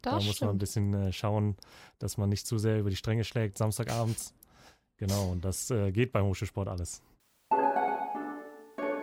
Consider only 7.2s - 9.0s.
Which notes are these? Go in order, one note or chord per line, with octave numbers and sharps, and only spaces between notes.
C#4 G#4 B4 A5
G#5
F#5
G#5
D4 A4
D4 A4 C#5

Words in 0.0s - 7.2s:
Das da muss man ein stimmt. bisschen äh, schauen, dass man nicht zu sehr über die Stränge schlägt, Samstagabends. Genau, und das äh, geht beim Hochschulsport alles.